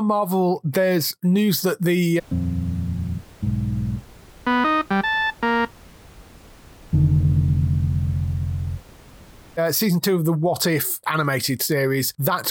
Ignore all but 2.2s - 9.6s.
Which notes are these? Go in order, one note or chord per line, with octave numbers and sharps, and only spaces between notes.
D#1 F2 C4
B1 G#2
B3
D#4
G3
A5
A#3
F1 D3 D#3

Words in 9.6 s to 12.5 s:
uh, season two of the What If animated series that's